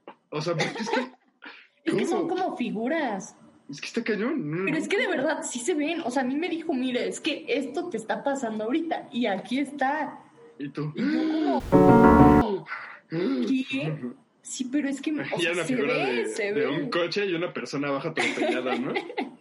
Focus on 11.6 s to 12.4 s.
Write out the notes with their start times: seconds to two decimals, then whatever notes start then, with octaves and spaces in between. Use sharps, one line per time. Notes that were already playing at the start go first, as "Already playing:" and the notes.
11.72 D3 F#3
11.88 D3 A#3
12.03 D2
12.19 D3